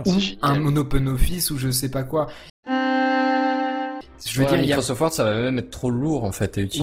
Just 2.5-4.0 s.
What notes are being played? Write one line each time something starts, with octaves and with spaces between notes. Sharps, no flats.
C4 D4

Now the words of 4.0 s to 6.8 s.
Je veux Ouais, dire, il y a... Microsoft Word, ça va même être trop lourd en fait à utiliser.